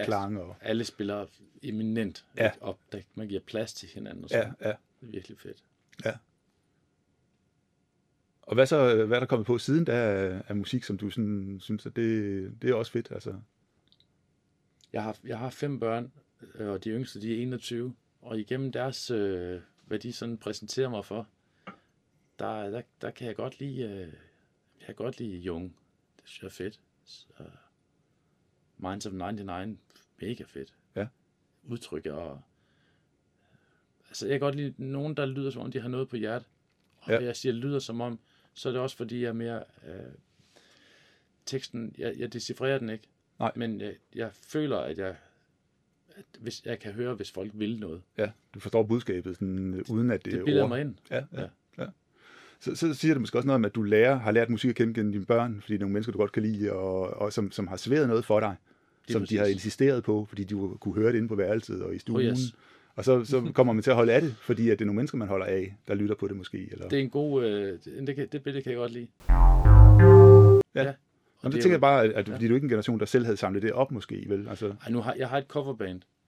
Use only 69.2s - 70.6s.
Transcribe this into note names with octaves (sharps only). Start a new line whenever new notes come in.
F1
A1 G#2
F3 G4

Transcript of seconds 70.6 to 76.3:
Ja. Og Jamen, det er tænker jo- jeg bare, at, at fordi du er ikke en generation, der selv havde samlet det op måske, vel? Altså, Ej, nu har, jeg har et coverband,